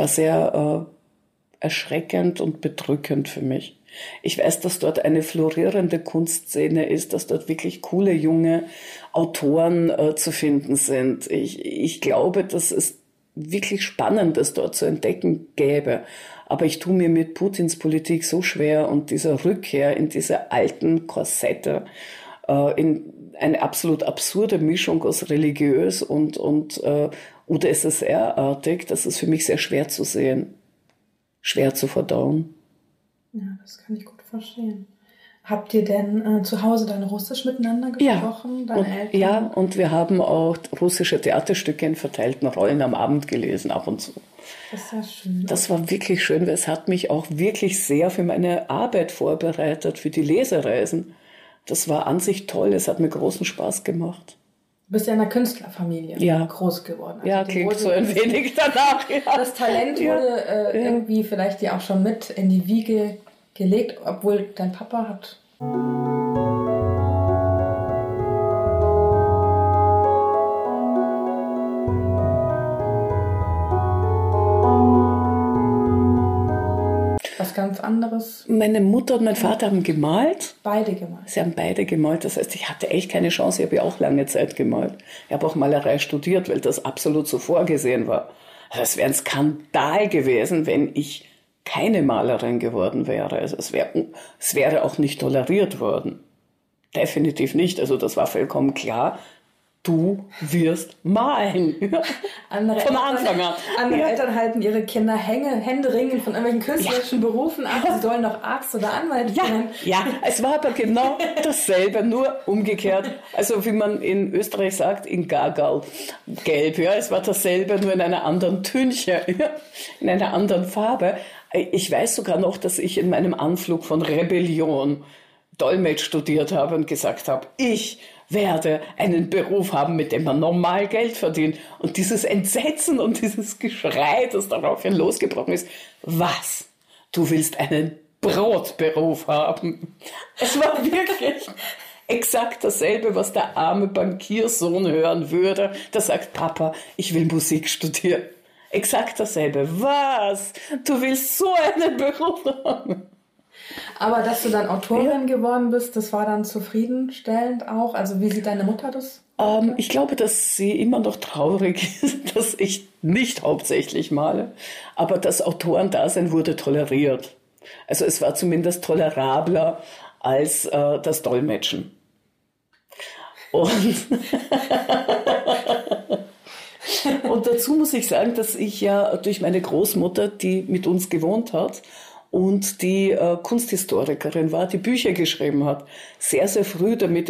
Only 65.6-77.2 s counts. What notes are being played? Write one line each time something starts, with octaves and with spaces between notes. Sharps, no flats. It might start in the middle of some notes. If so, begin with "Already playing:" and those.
Already playing: C#3 B3 A4
F#4
A4
A2 C#5
E5
F#2
C#4
F#2 F#4
G#2 C#5
G#2 E5
G#2 G#4
G#3
E2
G#3
F#2 D#4
G#4
G#3
C#5
E5
B3
F#4
C#5
E5
F#2 B4
D#5
C#3
B2
D#4
A2 G#4
F#2 B4
E2 D#5
F#2 F#4
A4
G#3
B3
F#4
A4
A2 G#4
F#2 B3
F#2 B3
F#2 D#4
G#4